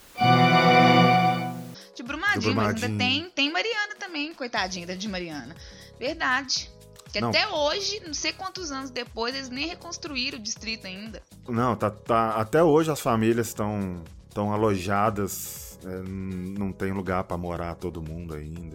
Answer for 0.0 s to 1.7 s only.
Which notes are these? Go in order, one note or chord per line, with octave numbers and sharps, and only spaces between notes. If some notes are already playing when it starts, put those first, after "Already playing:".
B2 E3 F3 F#5 D6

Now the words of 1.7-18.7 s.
de Brumadinho, De mas Brumadinho. ainda tem, tem Mariana também, coitadinha da de Mariana. Verdade. Que Não. até hoje, não sei quantos anos depois, eles nem reconstruíram o distrito ainda. Não, tá, tá- até hoje as famílias estão estão alojadas, é, não tem lugar pra morar todo mundo ainda